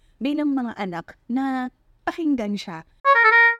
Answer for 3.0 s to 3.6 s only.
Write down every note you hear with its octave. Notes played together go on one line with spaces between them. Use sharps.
C#5
A#4
A4
A#4